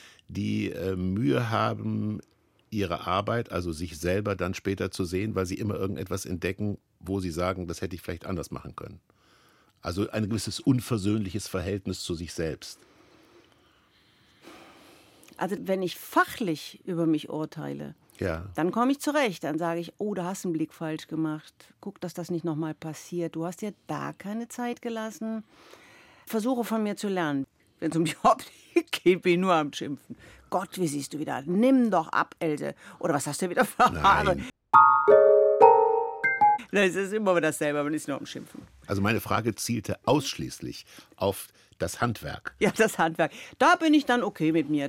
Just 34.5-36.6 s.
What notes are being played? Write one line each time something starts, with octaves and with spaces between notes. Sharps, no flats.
A5 A#5 C#6 D#6 F6
G#4 A4 C#5 D#5
A4 A#4 C5 G5 A5 A#5
G6 C7
G#5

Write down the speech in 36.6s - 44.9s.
Das ist immer dasselbe, man ist nur am Schimpfen. Also meine Frage zielte ausschließlich auf das Handwerk. Ja, das Handwerk. Da bin ich dann okay mit mir.